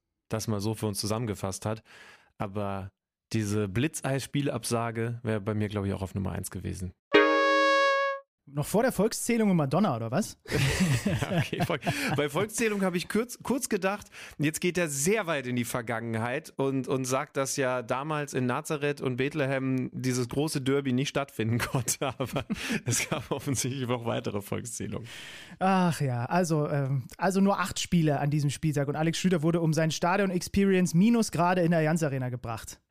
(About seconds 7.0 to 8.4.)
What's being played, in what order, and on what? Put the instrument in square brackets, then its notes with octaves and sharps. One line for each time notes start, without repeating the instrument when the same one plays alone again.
[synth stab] D#4 G#4 A#4 [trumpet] C#5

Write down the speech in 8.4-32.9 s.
Noch vor der Volkszählung in Madonna, oder was? Okay, Bei Volkszählung habe ich kurz, kurz gedacht, jetzt geht er sehr weit in die Vergangenheit und, und sagt, dass ja damals in Nazareth und Bethlehem dieses große Derby nicht stattfinden konnte. Aber es gab offensichtlich noch weitere Volkszählungen. Ach ja, also, ähm, also nur acht Spiele an diesem Spieltag und Alex Schlüter wurde um sein Stadion-Experience minus gerade in der Allianz Arena gebracht.